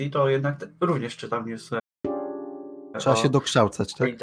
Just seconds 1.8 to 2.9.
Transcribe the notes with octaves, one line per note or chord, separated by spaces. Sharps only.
C#4 D4 F4 G4 G#4 D5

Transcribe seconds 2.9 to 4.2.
Trzeba o, się dokształcać, tak?